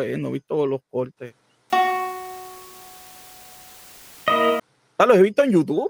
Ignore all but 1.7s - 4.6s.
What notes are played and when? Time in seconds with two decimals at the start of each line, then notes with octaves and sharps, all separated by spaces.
1.73 F#4
4.28 A#3 E4 D#5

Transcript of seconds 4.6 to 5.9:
Sea, los he visto en YouTube,